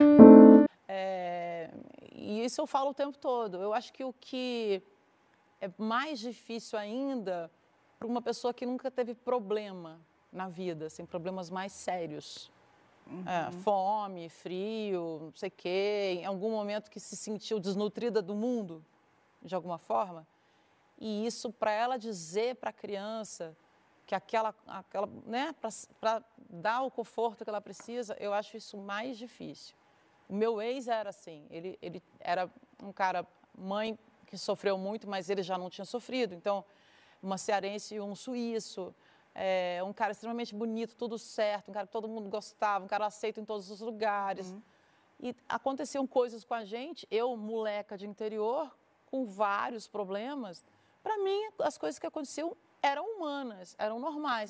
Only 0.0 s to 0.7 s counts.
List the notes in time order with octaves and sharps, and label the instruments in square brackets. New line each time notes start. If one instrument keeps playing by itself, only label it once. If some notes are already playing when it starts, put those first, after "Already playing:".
Already playing: [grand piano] D4
[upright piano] A3 C4 D#4